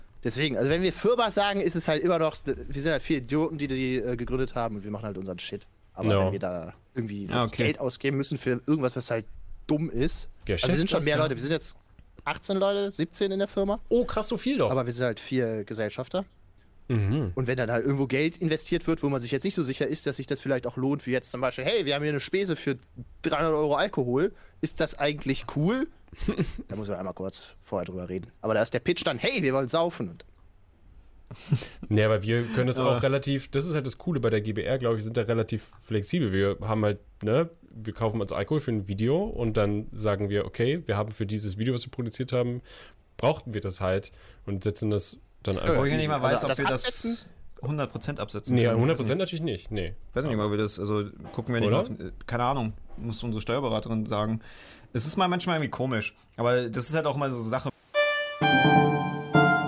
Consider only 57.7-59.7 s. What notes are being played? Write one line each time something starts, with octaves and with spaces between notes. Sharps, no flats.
D5
D3 G5
C3
D3
D3
D3 F5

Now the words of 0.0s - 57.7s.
Deswegen, also wenn wir Firma sagen, ist es halt immer noch, wir sind halt vier Idioten, die die äh, gegründet haben und wir machen halt unseren Shit. Aber no. wenn wir da irgendwie ah, okay. Geld ausgeben müssen für irgendwas, was halt dumm ist. Also wir sind schon mehr Leute. Wir sind jetzt 18 Leute, 17 in der Firma. Oh, krass, so viel doch. Aber wir sind halt vier Gesellschafter. Mhm. Und wenn dann halt irgendwo Geld investiert wird, wo man sich jetzt nicht so sicher ist, dass sich das vielleicht auch lohnt, wie jetzt zum Beispiel, hey, wir haben hier eine Spese für 300 Euro Alkohol, ist das eigentlich cool? da muss man einmal kurz vorher drüber reden. Aber da ist der Pitch dann, hey, wir wollen saufen. Und Nee, aber wir können das auch relativ, das ist halt das Coole bei der GBR, glaube ich, sind da relativ flexibel. Wir haben halt, ne, wir kaufen uns Alkohol für ein Video und dann sagen wir, okay, wir haben für dieses Video, was wir produziert haben, brauchten wir das halt und setzen das dann einfach. Wo ich nicht mal weiß, also ob wir das 100% absetzen. Nee, 100% natürlich nicht. Nee. Weiß nicht mal, wie das, also gucken wir nicht Oder? auf, keine Ahnung, muss unsere Steuerberaterin sagen. Es ist mal manchmal irgendwie komisch, aber das ist halt auch mal so eine Sache